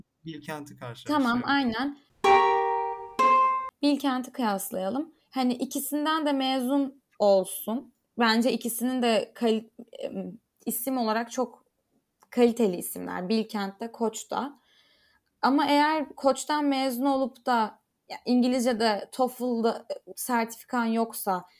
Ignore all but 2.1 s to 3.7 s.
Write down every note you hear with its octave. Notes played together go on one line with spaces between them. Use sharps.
G4 A#4 A#5 C#6
C5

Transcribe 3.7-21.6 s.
Bilkent'i kıyaslayalım. Hani ikisinden de mezun olsun. Bence ikisinin de kal- isim olarak çok kaliteli isimler. Bilkent'te, Koç'ta. Ama eğer Koç'tan mezun olup da ya İngilizce'de TOEFL'da e, sertifikan yoksa,